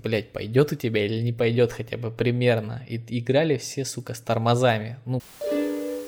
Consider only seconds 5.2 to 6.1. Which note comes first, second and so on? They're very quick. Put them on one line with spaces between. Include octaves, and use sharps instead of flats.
D5 A#4 G#4 B4 D4